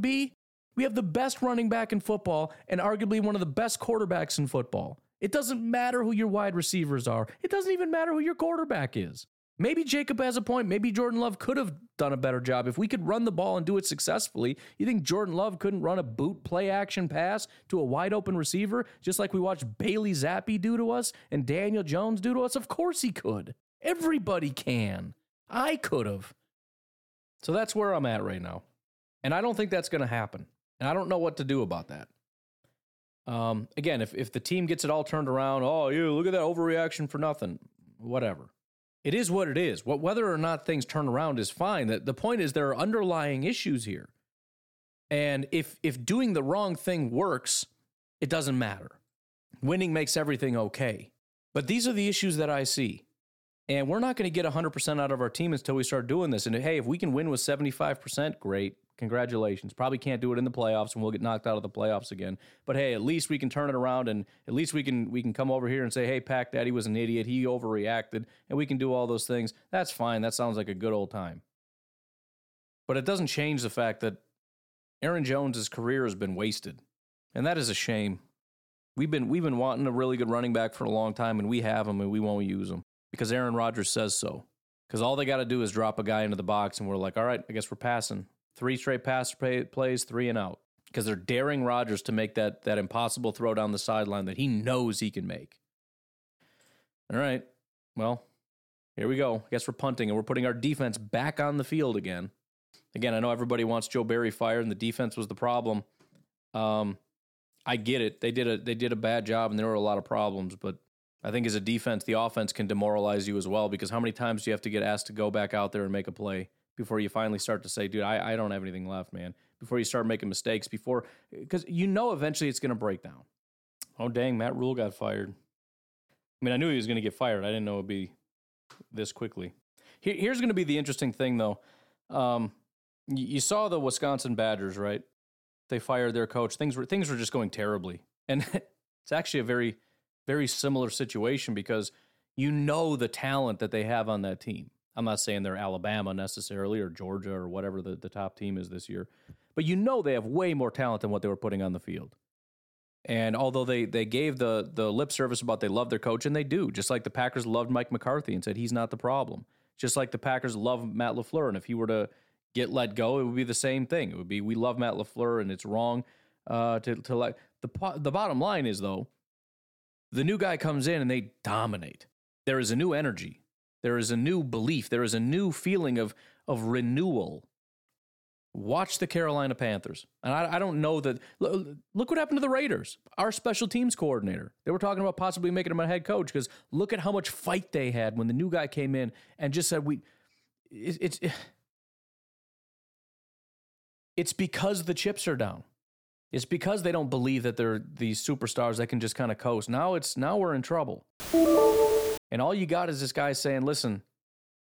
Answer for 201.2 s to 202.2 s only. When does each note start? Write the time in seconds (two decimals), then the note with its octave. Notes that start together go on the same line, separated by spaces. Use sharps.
201.34 E4
201.45 D5
201.57 A4